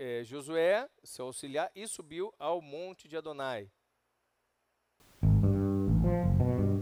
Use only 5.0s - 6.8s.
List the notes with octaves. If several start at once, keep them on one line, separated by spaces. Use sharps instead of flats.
G#1
G2
A1
F3
F#1
B2
G2